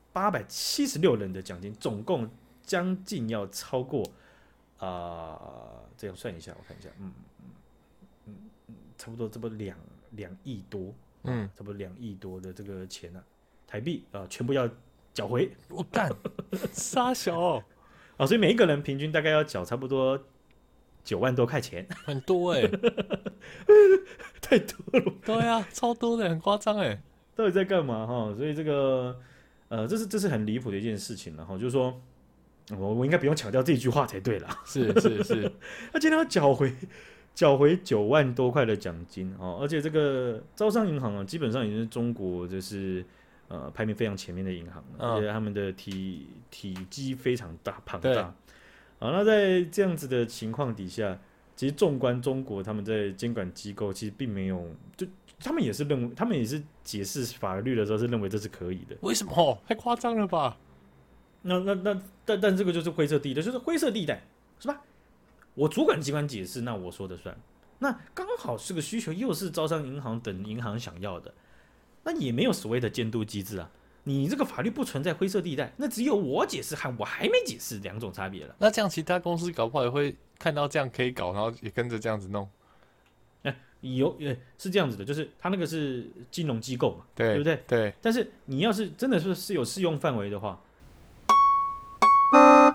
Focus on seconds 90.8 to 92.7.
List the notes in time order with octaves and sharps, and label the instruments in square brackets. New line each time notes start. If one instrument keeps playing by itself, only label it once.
[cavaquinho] C#6
C#6
[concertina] C4 D4 D#6